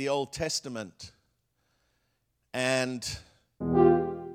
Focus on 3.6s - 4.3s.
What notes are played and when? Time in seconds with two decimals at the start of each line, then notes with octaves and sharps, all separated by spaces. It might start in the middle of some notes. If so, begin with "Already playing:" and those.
Already playing: E2 B2 G#3
3.74 F4 G4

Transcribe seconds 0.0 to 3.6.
the Old Testament and